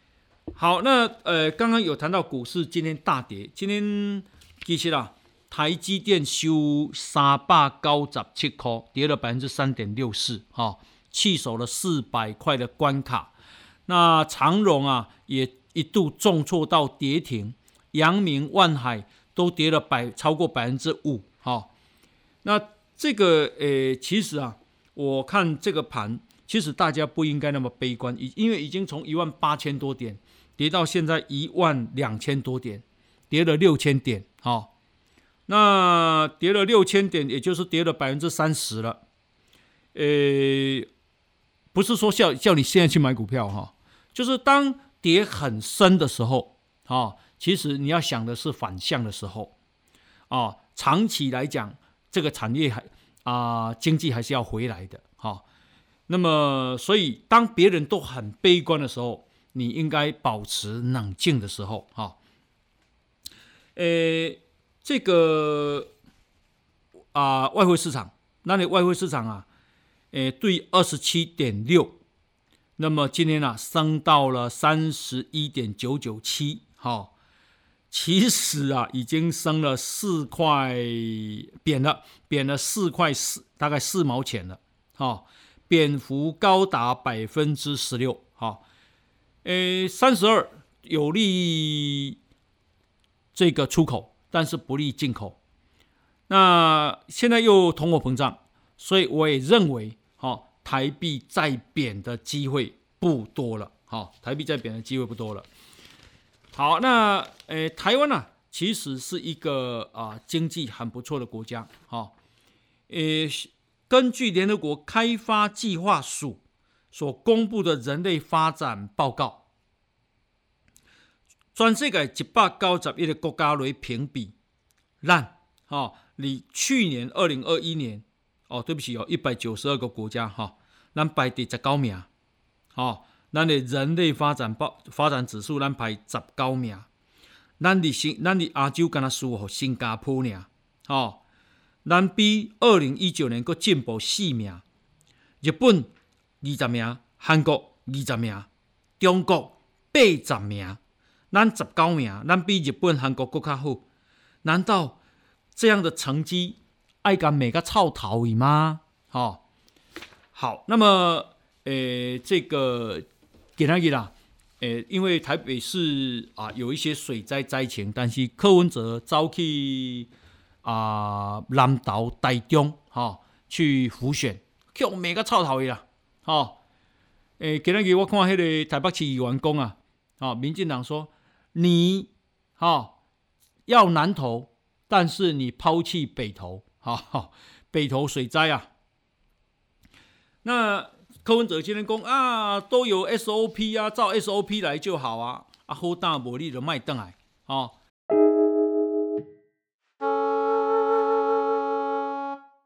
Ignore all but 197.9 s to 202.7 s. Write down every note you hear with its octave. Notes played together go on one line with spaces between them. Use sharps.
D#4 G#4 E5
C#4 A4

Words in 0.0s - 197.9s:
好，那呃，刚刚有谈到股市今天大跌，今天。其实啊，台积电收三百九十七块，跌了百分之三点六四，哈，弃守了四百块的关卡。那长荣啊，也一度重挫到跌停，阳明、万海都跌了百超过百分之五，哈。那这个呃，其实啊，我看这个盘，其实大家不应该那么悲观，因因为已经从一万八千多点跌到现在一万两千多点。跌了六千点，好，那跌了六千点，也就是跌了百分之三十了。呃，不是说叫叫你现在去买股票哈，就是当跌很深的时候，啊，其实你要想的是反向的时候，啊，长期来讲，这个产业还啊经济还是要回来的，哈。那么，所以当别人都很悲观的时候，你应该保持冷静的时候，哈。诶，这个啊、外汇市场，那里外汇市场啊，诶，对二十七点六，那么今天啊，升到了三十一点九九七，哈，其实啊，已经升了四块，贬了，贬了四块四，大概四毛钱了，哈，贬幅高达百分之十六，哈，诶，三十二有利。这个出口，但是不利进口。那现在又通货膨胀，所以我也认为，哈，台币再贬的机会不多了。哈，台币再贬的机会不多了。好，那呃，台湾呢、啊，其实是一个啊经济很不错的国家。哈，呃，根据联合国开发计划署所公布的人类发展报告。全世界一百九十一个国家来评比，烂哈，你去年二零二一年哦，对不起哦，一百九十二个国家哈，咱排第十九名，哦，咱的人类发展报发展指数咱排十九名，咱的新咱的亚洲敢若输互新加坡呢，哦，咱比二零一九年阁进步四名，日本二十名，韩国二十名，中国八十名。咱十九名，咱比日本、韩国更加好。难道这样的成绩爱甲每个臭头伊吗？哦，好，那么，诶，这个给他给啦，诶，因为台北市啊有一些水灾灾情，但是柯文哲早去啊南投、台中，哈、去辅选，叫每个臭头鱼啦，哦，诶，给他给我看迄个台北市议员讲啊，啊、民进党说。你哈、要南投，但是你抛弃北投，哈、哦，北投水灾啊。那 柯文哲今天讲啊，都有 SOP 啊，照 SOP 来就好啊。啊，好大魔力的卖灯哎，哦，